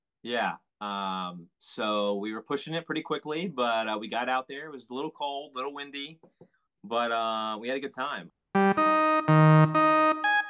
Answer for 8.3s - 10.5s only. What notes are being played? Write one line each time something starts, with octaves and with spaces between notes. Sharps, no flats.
G3
D#4
D#3
D#4
G#5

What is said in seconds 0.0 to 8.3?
yeah. Um, so we were pushing it pretty quickly, but uh, we got out there. It was a little cold, a little windy, but uh, we had a good time.